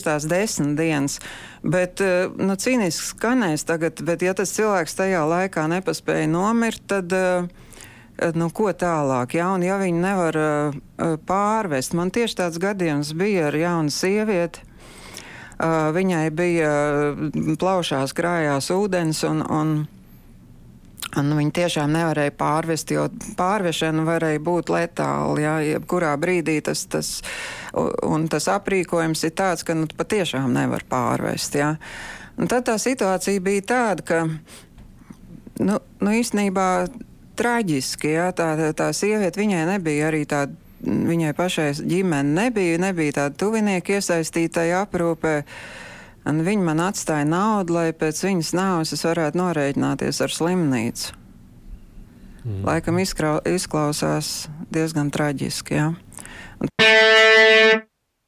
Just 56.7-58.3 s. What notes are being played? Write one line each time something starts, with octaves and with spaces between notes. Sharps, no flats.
A3